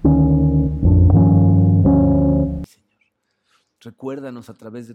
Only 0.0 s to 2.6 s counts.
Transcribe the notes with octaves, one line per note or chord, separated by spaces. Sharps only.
D2 D#3 C#4
A1 F2 D4
G2 D#3 F3 C#4
D2 F3 A#3 C#4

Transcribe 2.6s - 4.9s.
Señor. Recuérdanos a través de